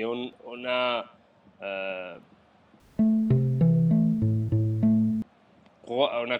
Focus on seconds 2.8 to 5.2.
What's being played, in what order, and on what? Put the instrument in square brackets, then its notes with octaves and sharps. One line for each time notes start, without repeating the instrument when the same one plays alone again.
[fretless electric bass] A3
C3
E3
A3
A2
A2
A3